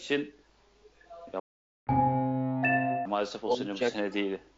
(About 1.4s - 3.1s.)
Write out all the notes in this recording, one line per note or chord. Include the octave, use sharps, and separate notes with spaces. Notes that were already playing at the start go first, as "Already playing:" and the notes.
C3 C4 G#5
F5 A6 E7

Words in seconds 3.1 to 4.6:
maalesef o Olacak. sene bu sene değil.